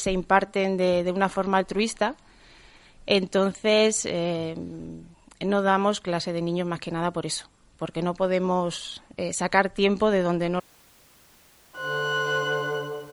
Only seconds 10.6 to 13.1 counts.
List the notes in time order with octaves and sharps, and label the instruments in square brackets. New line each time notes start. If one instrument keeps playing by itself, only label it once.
[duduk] D3 [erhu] C5 [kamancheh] F#6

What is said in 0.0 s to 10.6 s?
se imparten de, de una forma altruista, entonces eh, no damos clase de niños más que nada por eso, porque no podemos eh, sacar tiempo de donde no